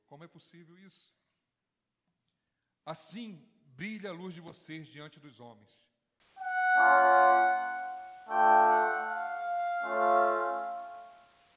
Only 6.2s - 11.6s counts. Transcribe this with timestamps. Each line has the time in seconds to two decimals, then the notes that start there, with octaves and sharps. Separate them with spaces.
6.38 F#5
6.75 A#3 C#4 F4
8.29 A3 D4 F4 G5
8.68 F#5
9.06 F5
9.83 A3 C#4 F4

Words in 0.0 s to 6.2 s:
Como é possível isso? Assim brilha a luz de vocês diante dos homens